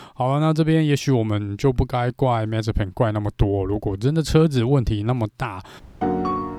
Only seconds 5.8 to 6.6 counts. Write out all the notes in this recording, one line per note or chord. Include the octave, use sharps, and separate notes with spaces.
F#2 D3 F#3 A#3 F#5
C#6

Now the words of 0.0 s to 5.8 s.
好了，那这边也许我们就不该怪 Mazepin 怪那么多。如果真的车子问题那么大，